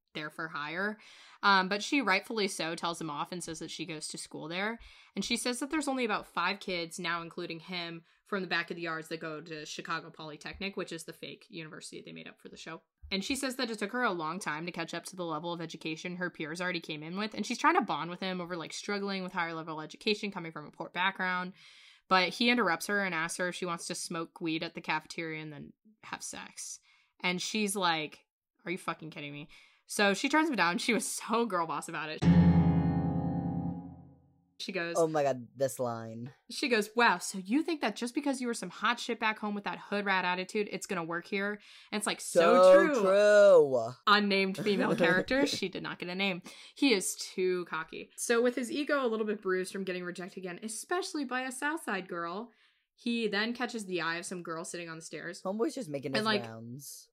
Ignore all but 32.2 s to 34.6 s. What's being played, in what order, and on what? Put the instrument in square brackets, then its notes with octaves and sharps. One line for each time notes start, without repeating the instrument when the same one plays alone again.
[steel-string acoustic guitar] F2 G#2 C#3 E3 B3 C4